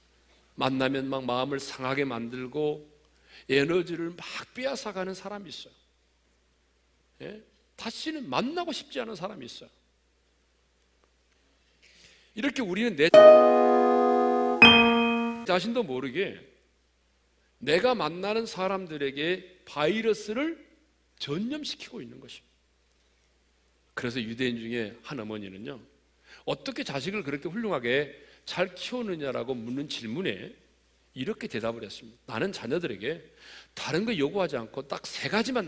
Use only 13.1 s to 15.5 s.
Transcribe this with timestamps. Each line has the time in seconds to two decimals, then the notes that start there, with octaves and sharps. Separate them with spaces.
13.14 B3 F4 G#4 D#5
14.62 A#3 D#7 G7